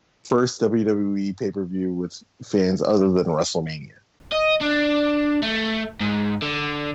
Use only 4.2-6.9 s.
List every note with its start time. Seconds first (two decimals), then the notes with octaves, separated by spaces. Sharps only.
4.32 D#5
4.61 D4
5.42 A3
6.00 G#2
6.42 D3